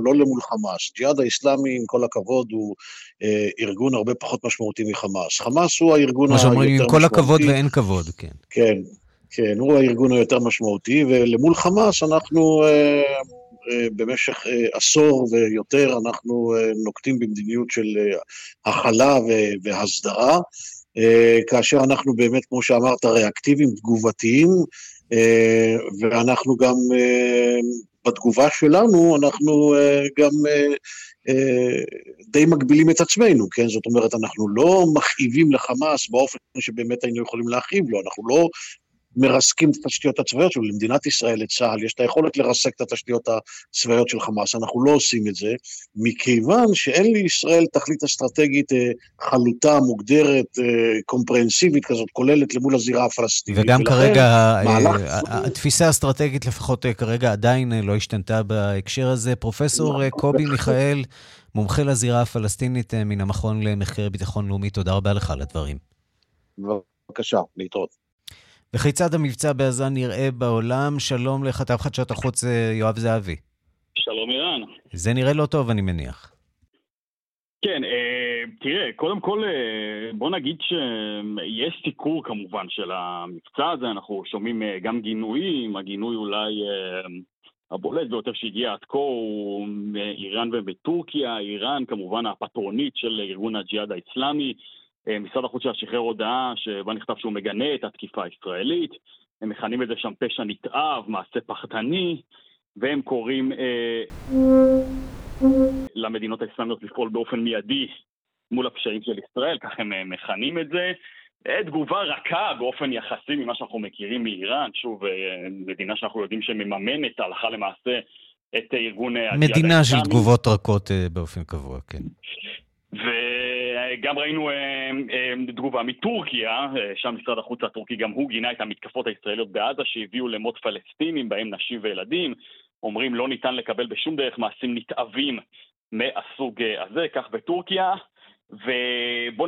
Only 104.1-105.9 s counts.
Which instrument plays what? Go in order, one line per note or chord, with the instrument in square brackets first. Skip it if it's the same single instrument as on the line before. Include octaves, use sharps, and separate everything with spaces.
[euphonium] C4
C4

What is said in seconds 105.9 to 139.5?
למדינות האסלאמיות לפעול באופן מיידי מול הפשעים של ישראל, כך הם אה, מכנים את זה. אה, תגובה רכה באופן יחסי ממה שאנחנו מכירים מאיראן, שוב, אה, מדינה שאנחנו יודעים שמממנת הלכה למעשה את ארגון האסלאמי. מדינה של תגובות רכות באופן קבוע, כן. וגם ראינו אה, אה, תגובה מטורקיה, אה, שם משרד החוץ הטורקי גם הוא גינה את המתקפות הישראליות בעזה שהביאו למות פלסטינים, בהם נשים וילדים. אומרים לא ניתן לקבל בשום דרך מעשים נתעבים מהסוג הזה, כך בטורקיה. ובואו